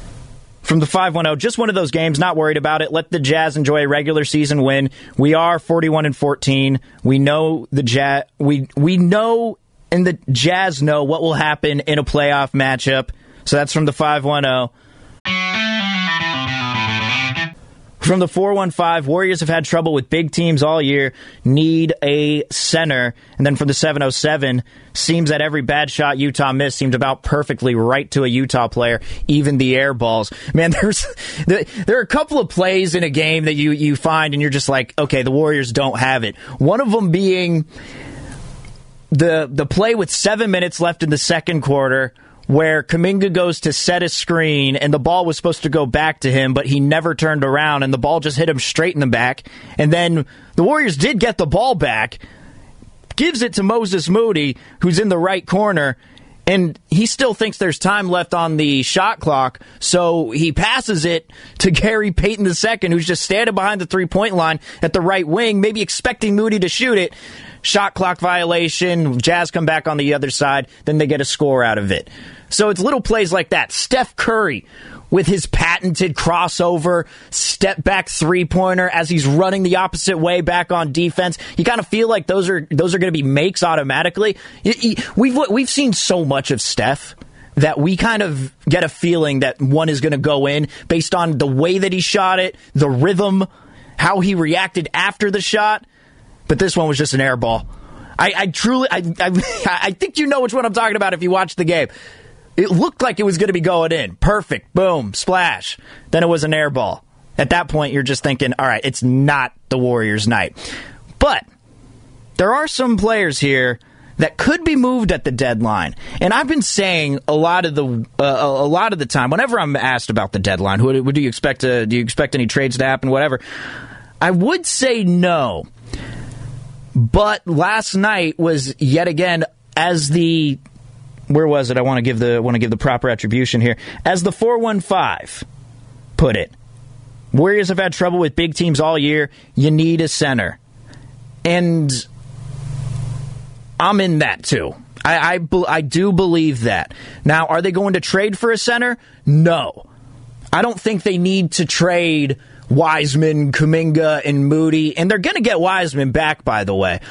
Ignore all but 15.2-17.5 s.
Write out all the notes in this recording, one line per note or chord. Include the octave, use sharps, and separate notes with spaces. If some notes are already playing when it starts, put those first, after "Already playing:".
F#3
A3
G3
F#3
E3
E3
C3
C3
B2
A2
A2
A2
B2
C3
E3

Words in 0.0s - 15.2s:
From the 510, just one of those games, not worried about it. Let the Jazz enjoy a regular season win. We are 41 and 14. We know the Jazz we we know and the Jazz know what will happen in a playoff matchup. So that's from the 510.